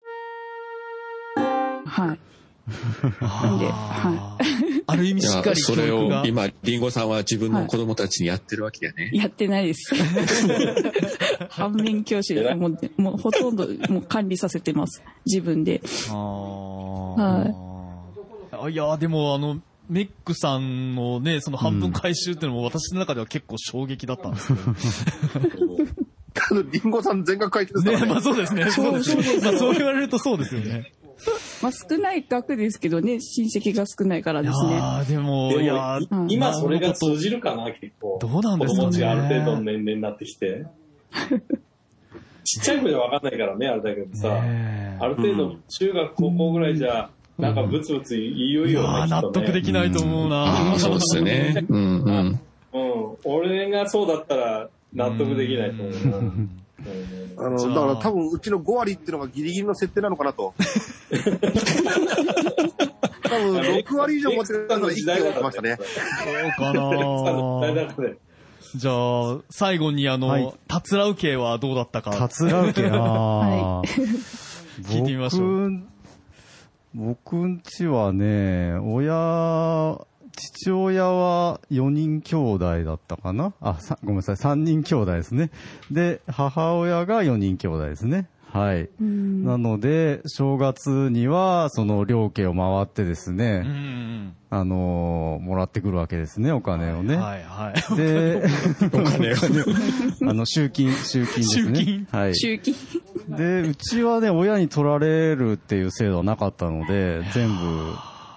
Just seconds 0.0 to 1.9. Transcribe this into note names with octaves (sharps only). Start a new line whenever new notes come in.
A#4
C4 D4 G4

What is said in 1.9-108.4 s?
はい。なんで、はある意味しっかりそれ教育がを。今、リンゴさんは自分の子供たちにやってるわけだね。い。やってないです。反面教師でもう、もうほとんどもう管理させてます。自分で。あはーいや、でもあの、メックさんのね、その半分回収っていうのも私の中では結構衝撃だったんですけど。あのリンゴさん全額回転ですね、ね。まあそうですね。そうですね。まあそう言われるとそうですよね。まあ少ない額ですけどね、親戚が少ないからいですね。やーでも、いや今それが通じるかな、結構。どうなんですかね子供たちがある程度の年齢になってきて。ちっちゃい子じゃ分かんないからね、あれだけどさ。ねある程度、中学、高校ぐらいじゃ、なんかブツブツ言いようよね、いやー納得できないと思うな。ああ、そうですね。うんうん。うん。俺がそうだったら納得できないと思うな。うんあの、だから多分うちの5割っていうのがギリギリの設定なのかなと。多分6割以上持ってたので1回持ってましたね。そうか大な。じゃあ、最後にあの、はいたつらう系はどうだったか。たつらうけなは聞いてみましょう 僕、僕んちはね、親、父親は4人兄弟だったかな？あ、さごめんなさい、3人兄弟ですね。で、母親が4人兄弟ですね。はい。うんなので、正月には、その両家を回ってですうんね、うんあのーもらってくるわけですね、お金をうん。ね。はいはい。で、お金を。あの、集金、集金ですね。集金はい。周期。で、うちはね、親に取られるっていう制度はなかったので、全部、